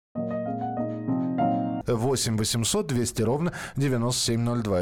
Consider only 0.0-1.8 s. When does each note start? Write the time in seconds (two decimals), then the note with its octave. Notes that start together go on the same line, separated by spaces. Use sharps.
0.15 A#2 F#3 A#3 D#5
0.31 D#5
0.46 A#2 G#3 C4 F5
0.61 F#5
0.77 A#2 G#3 D#4 D#5
1.07 C3 F3 C4 D#4
1.38 A#2 F#3 C4 D#4 F5